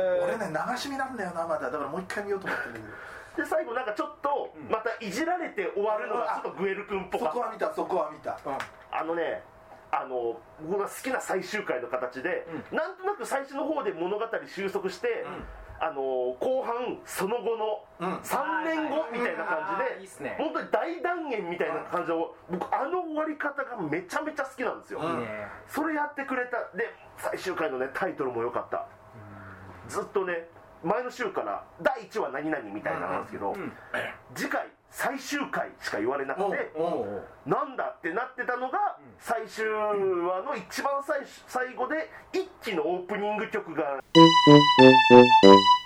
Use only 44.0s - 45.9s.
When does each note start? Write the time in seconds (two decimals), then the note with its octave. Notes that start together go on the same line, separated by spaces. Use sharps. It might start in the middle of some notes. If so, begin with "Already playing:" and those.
44.15 E3 B5
44.47 D3
44.79 C3 A5
45.10 B2
45.43 G2 B5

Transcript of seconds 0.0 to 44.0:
俺ね流し見なんだよなまだ。だからもう一回見ようと思ってる。んだけどで最後なんかちょっとまたいじられて終わるのがちょっとグエル君っぽかった。そこは見たそこは見た、あのねあの僕が好きな最終回の形で、なんとなく最初の方で物語収束して、あの後半その後のうん。3年後みたいな感じで本当に大断言みたいな感じの僕あの終わり方がめちゃめちゃ好きなんですよ、それやってくれたで最終回のねタイトルも良かった。ずっとね 前の週から第1話何々みたいなのなんですけど、次回最終回しか言われなくて、なんだってなってたのが、最終話の一番最最後で一期のオープニング曲が